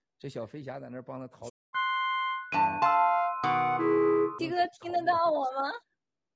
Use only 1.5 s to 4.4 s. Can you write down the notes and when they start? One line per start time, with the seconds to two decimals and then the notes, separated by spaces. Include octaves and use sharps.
1.75 C6 F#6
2.52 E2 G2 A5 D#7
2.82 F5 A5 C6 E6
3.44 B2 D#3 F#5 D#6
3.79 E4 G#4